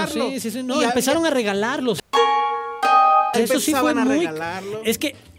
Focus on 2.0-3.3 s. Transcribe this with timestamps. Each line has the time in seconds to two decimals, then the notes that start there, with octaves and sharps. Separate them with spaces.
2.13 A#4 G#5 C#6
2.83 D#5 G5 G#5 D#6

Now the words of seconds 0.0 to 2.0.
enterrarlo. Sí, sí, sí. No, Y empezaron a, a regalarlos.